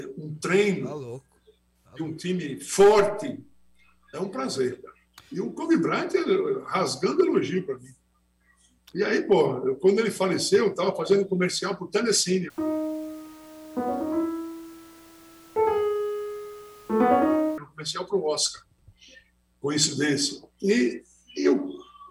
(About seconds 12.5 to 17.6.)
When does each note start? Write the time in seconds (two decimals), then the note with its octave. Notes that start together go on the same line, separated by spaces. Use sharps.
12.58 D#4
13.77 B3
13.88 C#4
14.01 D#4
14.12 E4
15.56 A4
15.67 G#4
16.89 A3
17.00 B3
17.11 C#4
17.22 D#4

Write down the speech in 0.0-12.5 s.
um treino tá louco. Tá de um time forte. É um prazer, cara. E o Kobe Bryant rasgando elogio para mim. E aí, pô, eu, quando ele faleceu, eu estava fazendo um comercial para o Telecine,